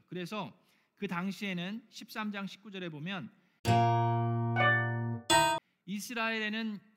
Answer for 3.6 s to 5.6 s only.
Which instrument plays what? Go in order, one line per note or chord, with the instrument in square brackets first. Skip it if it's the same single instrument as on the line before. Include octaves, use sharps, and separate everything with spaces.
[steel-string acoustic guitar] A#2 A#3
[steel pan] D5 F#5
[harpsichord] D#4 [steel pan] E4 A#5